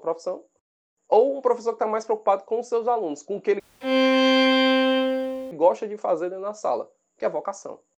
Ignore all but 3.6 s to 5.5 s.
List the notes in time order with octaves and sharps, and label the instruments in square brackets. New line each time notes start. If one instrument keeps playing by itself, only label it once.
[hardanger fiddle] C4